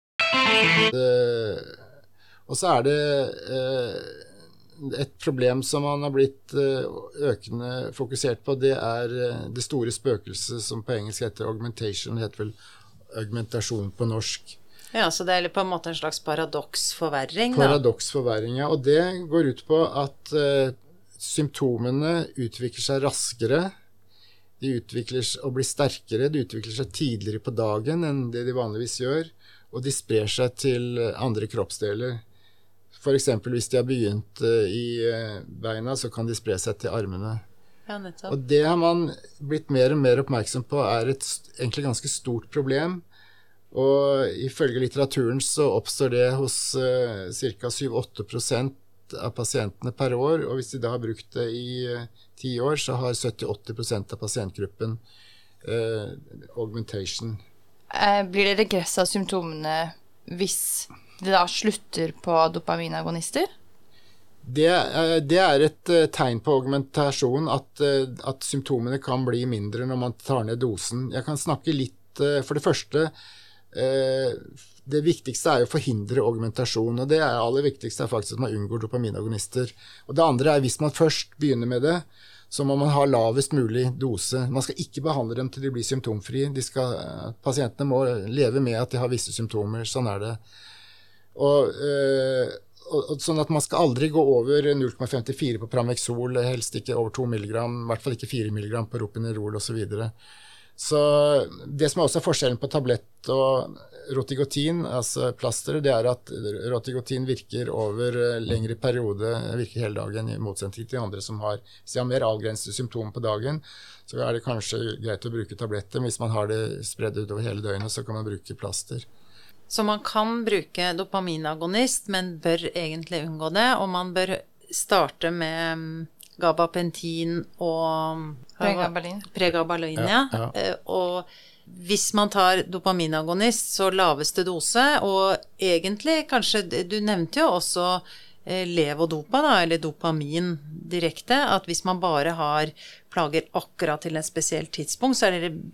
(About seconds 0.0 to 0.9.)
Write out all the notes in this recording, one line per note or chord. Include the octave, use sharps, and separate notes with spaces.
E5
C4
A3
E3
A3